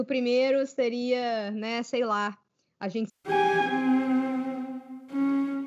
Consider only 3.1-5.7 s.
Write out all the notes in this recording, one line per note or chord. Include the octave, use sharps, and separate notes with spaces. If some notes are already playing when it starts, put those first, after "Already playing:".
G4 G#5
C4
C#4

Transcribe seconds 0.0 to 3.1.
o primeiro seria, né, sei lá, a gente